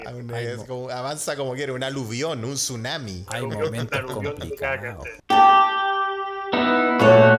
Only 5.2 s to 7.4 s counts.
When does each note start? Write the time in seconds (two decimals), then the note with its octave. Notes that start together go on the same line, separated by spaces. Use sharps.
5.30 G4 G5 A5
6.53 B3 D#4 E4
6.99 A#2 A3 F#4 B4 C#5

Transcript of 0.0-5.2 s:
a un- Ay, es no. como- avanza como quiere, un aluvión, un tsunami. Hay Claro, momentos complicados.